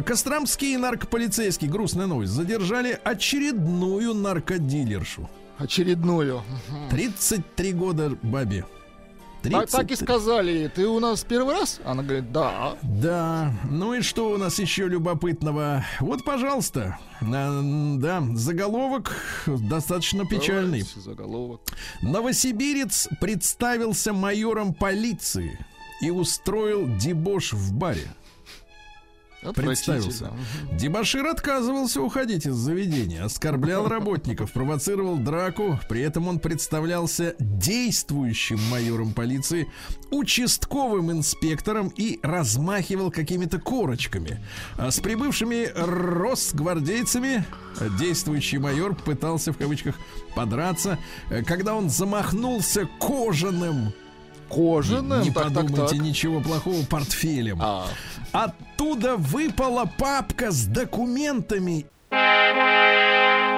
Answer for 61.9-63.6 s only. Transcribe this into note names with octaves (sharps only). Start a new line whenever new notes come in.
G#3 C4
G#3 C4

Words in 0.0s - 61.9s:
Костромские наркополицейские, грустная новость, задержали очередную наркодилершу. Очередную. 33 года бабе. Так, так и 33. сказали, ты у нас первый раз? Она говорит, да. Да, ну и что у нас еще любопытного? Вот, пожалуйста, А, да, заголовок достаточно печальный. Давайте Заголовок. Новосибирец представился майором полиции и устроил дебош в баре. Представился. Дебашир отказывался уходить из заведения, оскорблял работников, провоцировал драку. При этом он представлялся действующим майором полиции, участковым инспектором и размахивал какими-то корочками. А с прибывшими росгвардейцами действующий майор пытался в кавычках подраться, э, когда он замахнулся кожаным, Кожаным, не так, так, подумайте так. ничего плохого, портфелем. А, Оттуда выпала папка с документами